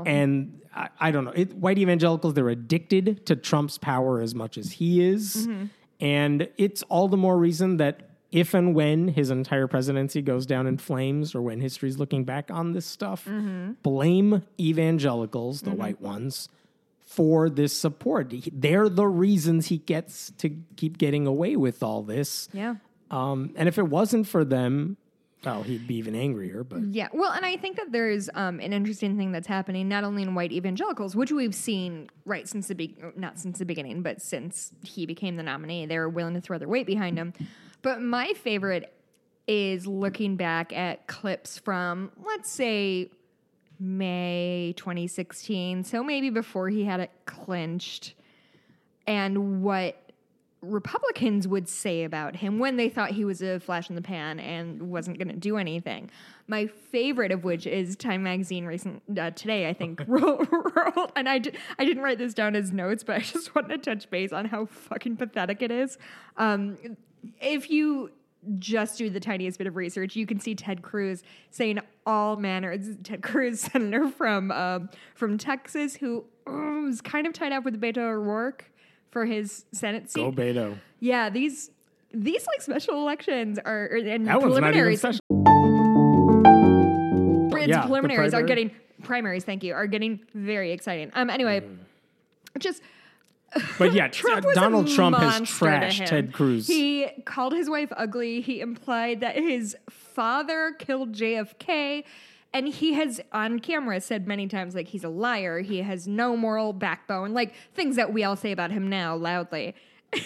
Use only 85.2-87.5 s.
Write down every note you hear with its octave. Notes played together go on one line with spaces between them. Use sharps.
G1
D3 A5
A3
A3
D3
F#2
A3
E3 G5
F#2
E3
E3
F#2
E3